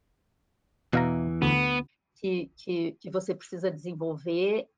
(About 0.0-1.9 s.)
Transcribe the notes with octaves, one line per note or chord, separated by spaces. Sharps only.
E2 B2 E3 F5 A#5
D2 B3